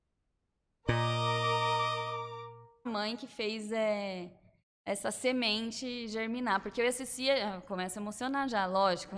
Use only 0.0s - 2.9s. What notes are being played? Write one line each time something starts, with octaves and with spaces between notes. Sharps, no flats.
A#2 A#4 D#5 A#5 D6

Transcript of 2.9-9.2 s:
mãe que fez é, essa semente germinar. Porque eu e a Cici, ah, começa a emocionar já, lógico,